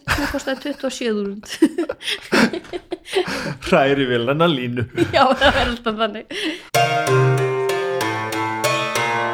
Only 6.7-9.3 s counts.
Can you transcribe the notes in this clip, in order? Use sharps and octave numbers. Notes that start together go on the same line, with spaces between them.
D#3 F5
C3
C3
F3
A2
A2
A3 D#5
A#2